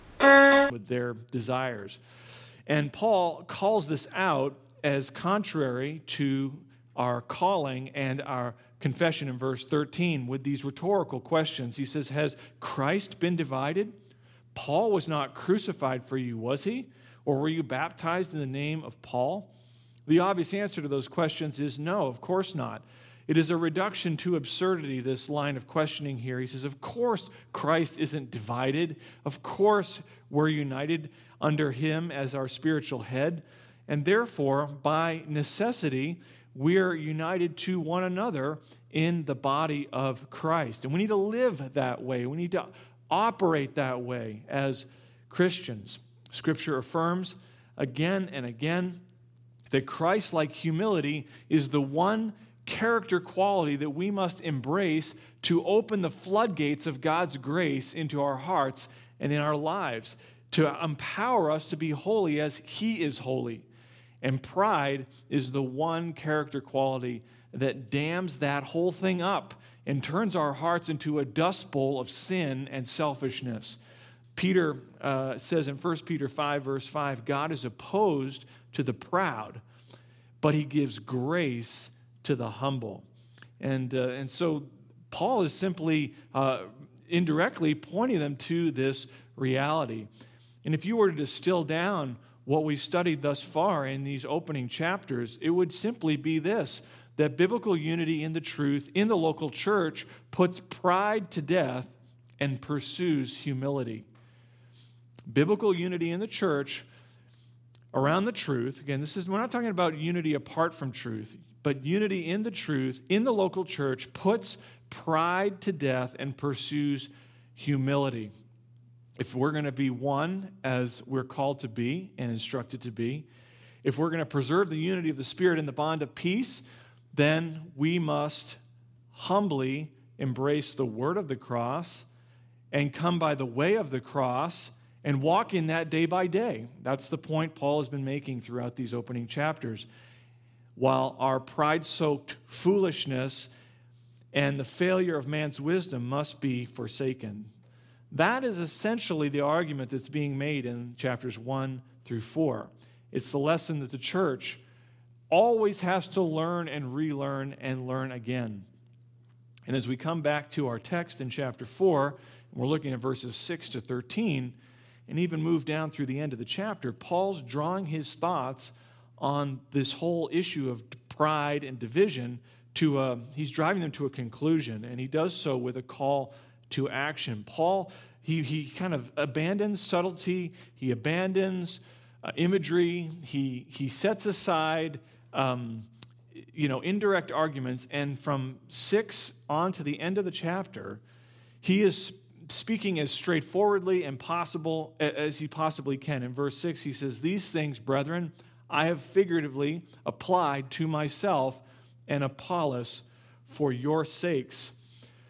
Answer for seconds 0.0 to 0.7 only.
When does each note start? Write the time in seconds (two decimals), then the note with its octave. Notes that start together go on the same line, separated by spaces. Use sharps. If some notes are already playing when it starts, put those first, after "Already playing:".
0.20 C#4